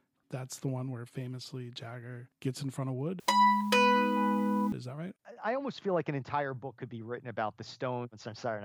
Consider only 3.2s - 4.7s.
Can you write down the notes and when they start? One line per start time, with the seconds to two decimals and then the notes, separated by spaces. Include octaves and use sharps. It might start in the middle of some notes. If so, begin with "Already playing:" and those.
3.28 G#3 B5
3.50 G#3
3.72 B3 B4
3.94 D#4
4.17 G#3
4.39 G#3